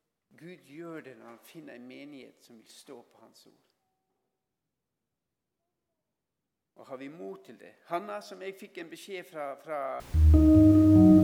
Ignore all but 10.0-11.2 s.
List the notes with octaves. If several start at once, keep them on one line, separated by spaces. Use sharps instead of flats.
D#2
D#4
G2
D#4
F#3